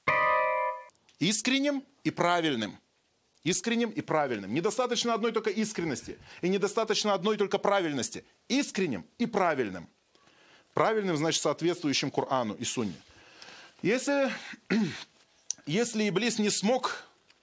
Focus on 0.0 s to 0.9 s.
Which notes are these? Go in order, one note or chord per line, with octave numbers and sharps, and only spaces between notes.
C5 D5 D#5 B5